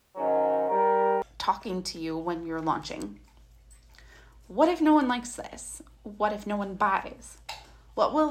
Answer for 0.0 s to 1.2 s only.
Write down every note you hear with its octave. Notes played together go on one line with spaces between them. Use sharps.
G#2 D#3 F#3 C#4
G3 A#4